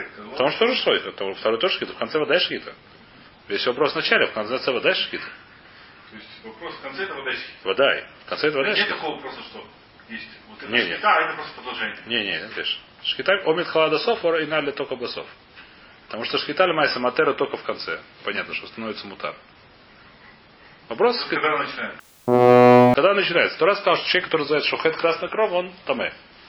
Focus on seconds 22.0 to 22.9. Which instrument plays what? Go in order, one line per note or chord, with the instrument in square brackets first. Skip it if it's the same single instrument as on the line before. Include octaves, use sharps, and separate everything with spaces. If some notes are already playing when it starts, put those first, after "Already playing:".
[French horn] B2